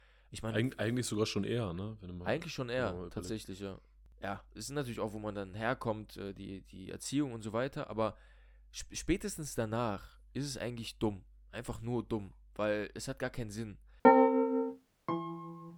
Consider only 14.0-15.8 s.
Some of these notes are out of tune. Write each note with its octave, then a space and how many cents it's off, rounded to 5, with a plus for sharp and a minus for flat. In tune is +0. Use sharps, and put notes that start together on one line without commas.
C4 +0 A#4 -40
E3 +25 C6 +45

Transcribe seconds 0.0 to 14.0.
Ich meine, Eig eigentlich sogar schon eher, ne? eigentlich schon eher, tatsächlich, ja ja, es ist natürlich auch, wo man dann herkommt, äh, die, die Erziehung und so weiter, aber spätestens danach ist es eigentlich dumm. Einfach nur dumm, weil es hat gar keinen Sinn.